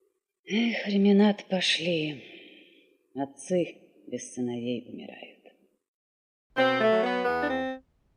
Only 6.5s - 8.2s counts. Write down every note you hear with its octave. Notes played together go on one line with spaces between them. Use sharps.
B2 C4
A3
F#3
B3
E2 B3
D4
C4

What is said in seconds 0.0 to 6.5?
Эх, времена-то пошли. Отцы без сыновей умирают.